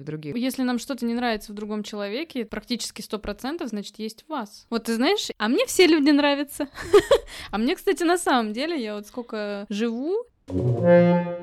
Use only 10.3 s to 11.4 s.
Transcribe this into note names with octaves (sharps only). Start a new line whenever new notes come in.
F#2
B2
A#2
F3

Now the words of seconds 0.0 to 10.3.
других. Если нам что-то не нравится в другом человеке, практически сто процентов, значит, есть в вас. Вот ты знаешь, а мне все люди нравятся. А мне, кстати, на самом деле, я вот сколько живу,